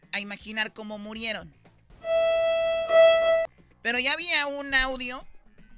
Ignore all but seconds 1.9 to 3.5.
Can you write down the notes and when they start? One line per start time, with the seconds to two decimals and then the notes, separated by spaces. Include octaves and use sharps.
2.03 E5
2.87 E5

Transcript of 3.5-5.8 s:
Pero ya había un audio